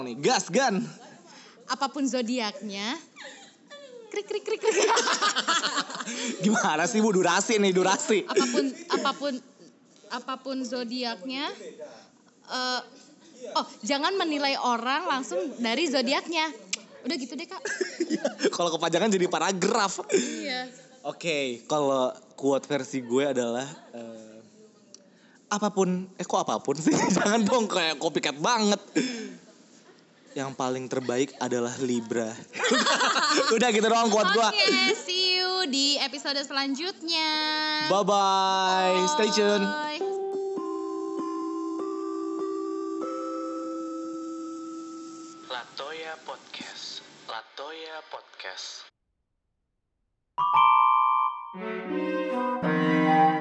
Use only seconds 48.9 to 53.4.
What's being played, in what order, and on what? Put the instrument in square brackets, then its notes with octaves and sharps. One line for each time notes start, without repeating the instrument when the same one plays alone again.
[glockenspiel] B5 C#6 D6
A5 A#5 C6 D6 D7 G7
[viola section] F#3 A3
[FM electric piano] D4 F#4 [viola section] D#4 C5
[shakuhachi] B3
[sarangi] D#3 [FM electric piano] F3 D#5 G6 [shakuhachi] B3 [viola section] C4 D#4 B5
[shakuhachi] G5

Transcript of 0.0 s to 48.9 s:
nih, gas gan. Apa pun zodiaknya. Krik krik krik krik. Gimana sih bu durasi nih durasi? apa pun apa pun apa pun zodiaknya eh oh jangan menilai orang langsung dari zodiaknya udah gitu deh kak Kalau kepanjangan jadi paragraf. iya Oke, kalau quote versi gue adalah eh, apa pun, eh kok apa pun sih? Jangan dong kayak copycat banget. Yang paling terbaik adalah Libra. Udah gitu doang oke gue. see you di episode selanjutnya Bye bye, stay tune. Bye. Podcast.